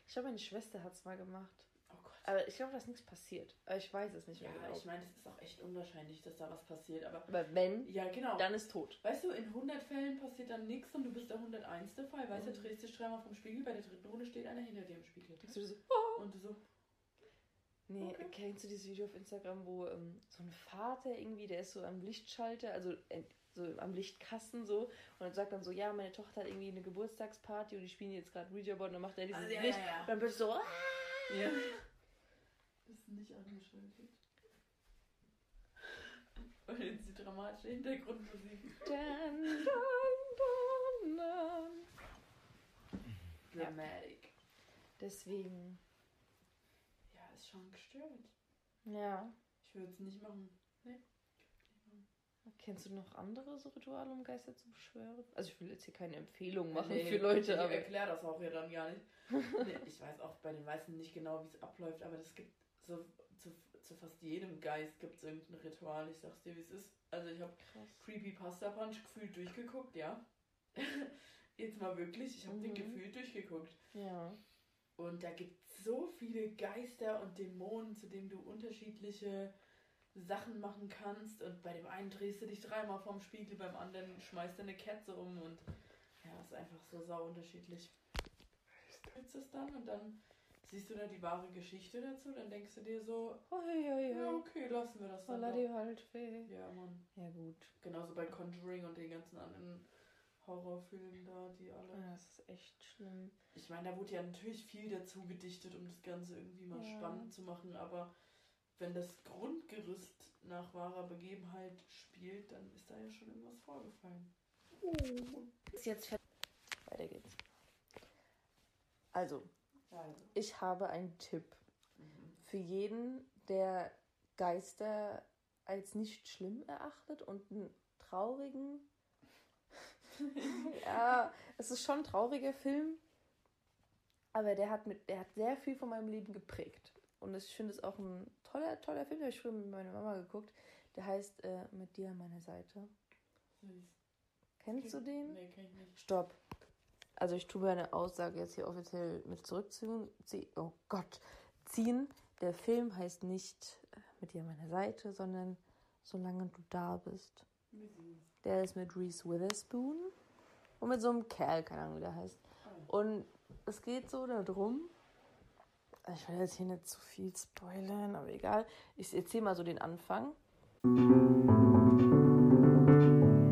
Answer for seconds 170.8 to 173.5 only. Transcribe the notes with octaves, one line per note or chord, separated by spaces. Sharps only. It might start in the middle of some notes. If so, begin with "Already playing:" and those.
B2
B2
C3
A2
B2
A2
B2
B2
D3
B2
B2
C3
D3
D3
D3
B2
A2